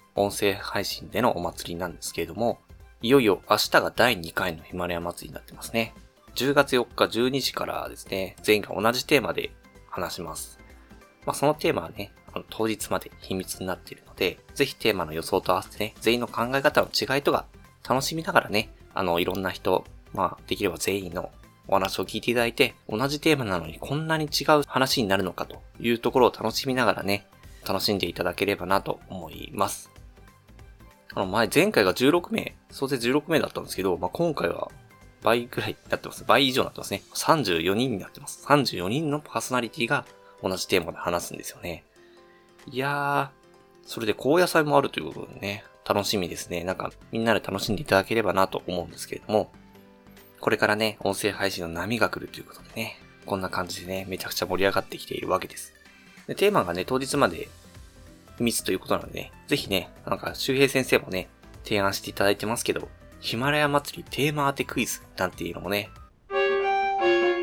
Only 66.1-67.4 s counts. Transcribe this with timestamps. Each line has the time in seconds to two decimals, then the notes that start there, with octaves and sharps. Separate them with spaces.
66.30 G4 C#5
66.62 G5
66.99 F4 C#5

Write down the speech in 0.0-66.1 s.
音声配信でのお祭りなんですけれども、いよいよ明日が第2回のヒマラヤ祭りになってますね。10月4日12時からですね、全員が同じテーマで 話します。まあ、そのテーマはね、あの当日まで秘密になっているので、ぜひテーマの予想と合わせてね、全員の考え方の違いとか楽しみながらね、あの、いろんな人、まあ、できれば全員のお話を聞いていただいて、同じテーマなのにこんなに違う話になるのかというところを楽しみながらね、楽しんでいただければなと思います。あの、前、前回が16名、総勢16名だったんですけど、まあ、今回は 倍くらいになってます。倍以上になってますね。34人になってます。34人のパーソナリティが 同じテーマで話すんですよね。いやー、それで高野菜もあるということでね、楽しみですね。なんか、みんなで楽しんでいただければなと思うんですけれども、これからね、音声配信の波が来るということでね、こんな感じでね、めちゃくちゃ盛り上がってきているわけです。で、テーマがね、当日まで秘密ということなのでね、ぜひね、なんか周平先生もね、提案していただいてますけど、ヒマラヤ祭りテーマ当てクイズなんていうのもね、